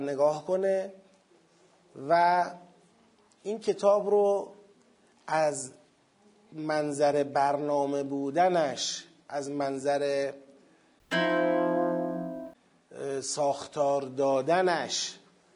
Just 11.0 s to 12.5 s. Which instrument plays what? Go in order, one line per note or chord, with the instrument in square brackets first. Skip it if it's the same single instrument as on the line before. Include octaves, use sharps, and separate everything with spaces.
[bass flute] F3 [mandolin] C4 D#4 E4